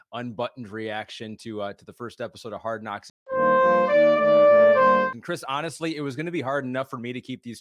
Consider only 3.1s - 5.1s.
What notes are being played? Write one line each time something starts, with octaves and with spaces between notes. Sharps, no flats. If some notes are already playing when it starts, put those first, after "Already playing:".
G1 G2 D#3 A#3 C5
G2 F3 A#3
D#2 D#3 A#3 D5
D#2 D#3 A3 D5
A#1 A#2 A3
D2 D3 G3 A#3 C5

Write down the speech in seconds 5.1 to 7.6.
And Chris, honestly, it was going to be hard enough for me to keep these